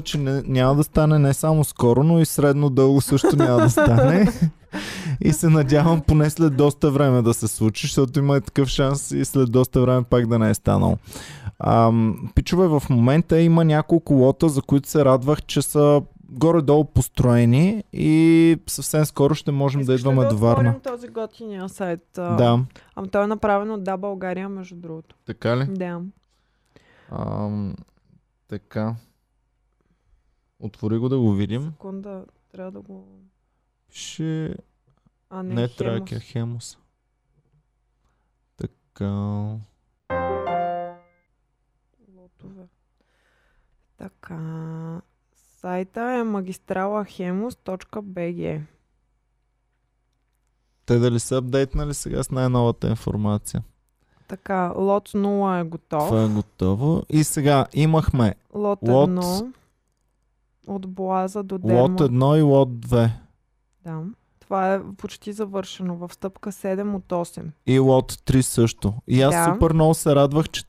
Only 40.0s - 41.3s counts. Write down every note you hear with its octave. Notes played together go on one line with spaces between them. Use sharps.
F2 C5
G3
F3 F5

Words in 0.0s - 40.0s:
че не, няма да стане не само скоро, но и средно дълго също няма да стане. и се надявам поне след доста време да се случи, защото има и такъв шанс и след доста време пак да не е станал. Ам, пичове, в момента има няколко лота, за които се радвах, че са горе-долу построени и съвсем скоро ще можем да Искаш ли идваме да до Варна. този готиния сайт? Да, Ама той е направен от Да България, между другото. така ли? Да. Ам, така. Отвори го да го видим. Секунда, трябва да го... Ще А, не, Не, Хемус. Тракия, Хемус. Така.